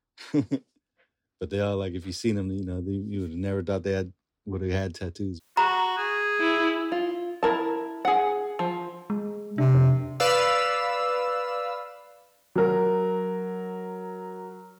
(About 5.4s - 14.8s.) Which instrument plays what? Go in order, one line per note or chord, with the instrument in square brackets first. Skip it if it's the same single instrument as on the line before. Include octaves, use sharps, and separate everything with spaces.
[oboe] F#4 [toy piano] A#5
[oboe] G#4
[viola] E4
[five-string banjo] F4
E4 A#4 A5
G#4 F#5
F3
[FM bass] G#3
[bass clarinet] C3 [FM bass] D4
[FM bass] F2
[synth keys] B4 D5 F5 E6
[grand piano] F#3 A#4